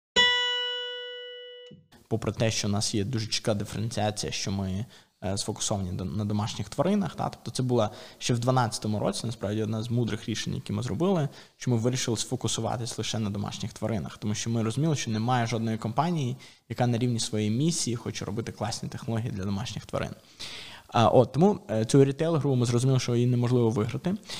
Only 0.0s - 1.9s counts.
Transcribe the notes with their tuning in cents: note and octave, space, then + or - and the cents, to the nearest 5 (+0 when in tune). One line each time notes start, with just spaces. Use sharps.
B4 -10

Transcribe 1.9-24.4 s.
попри те, що у нас є дуже чітка диференціація, що ми е, сфокусовані на домашніх тваринах. Та? Тобто це була ще в 2012 році, насправді одна з мудрих рішень, які ми зробили, що ми вирішили сфокусуватись лише на домашніх тваринах, тому що ми розуміли, що немає жодної компанії, яка на рівні своєї місії хоче робити класні технології для домашніх тварин. А, от Тому е, цю рітейл-гру ми зрозуміли, що її неможливо виграти.